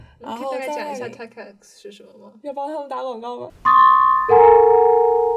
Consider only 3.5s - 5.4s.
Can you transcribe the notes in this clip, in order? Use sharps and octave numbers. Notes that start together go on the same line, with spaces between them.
C6 C#6 D#6 A6
A4 A#4 F#5 G#5 A#5